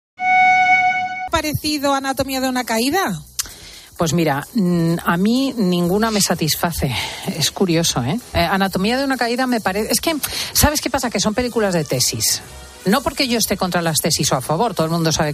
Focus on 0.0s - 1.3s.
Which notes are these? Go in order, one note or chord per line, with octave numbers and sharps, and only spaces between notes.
F#5